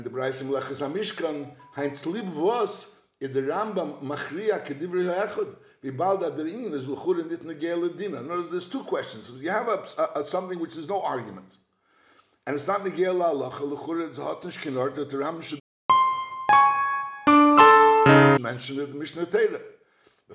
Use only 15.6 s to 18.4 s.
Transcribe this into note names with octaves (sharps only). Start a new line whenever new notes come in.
C6
G#5 C#6
D4 D6
A4 A5 C6 E6
C#3 D#4